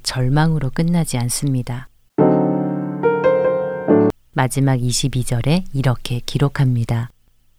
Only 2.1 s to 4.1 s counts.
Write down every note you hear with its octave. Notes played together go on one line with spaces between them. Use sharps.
D3 F#3 C4 D#4 A4
A#4
C5
C5
A2 F#3 A3 D4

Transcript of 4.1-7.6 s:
마지막 22절에 이렇게 기록합니다.